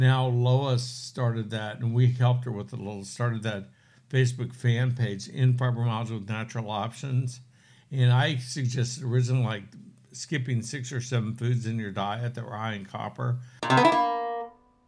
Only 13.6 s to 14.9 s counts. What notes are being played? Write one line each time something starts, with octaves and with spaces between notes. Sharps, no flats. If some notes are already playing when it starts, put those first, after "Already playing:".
A#2
C3
B3
E4
A#3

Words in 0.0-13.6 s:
Now Lois started that, and we helped her with it a little. Started that Facebook fan page in fibromyalgia with natural options, and I suggested originally like skipping six or seven foods in your diet that were high in copper.